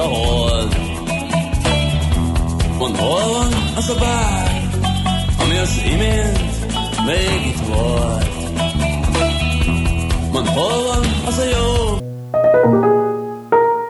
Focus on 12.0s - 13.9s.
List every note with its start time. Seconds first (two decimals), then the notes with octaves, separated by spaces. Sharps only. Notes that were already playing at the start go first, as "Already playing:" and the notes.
Already playing: B2
12.34 D#5
12.44 D#5
12.54 B4
12.63 A#2 A#4
12.73 G4
12.83 G#4
13.52 A#4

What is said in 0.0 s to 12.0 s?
a hold. Mond, hol van az a bár, ami az imént még itt volt. Mond, hol van az a jó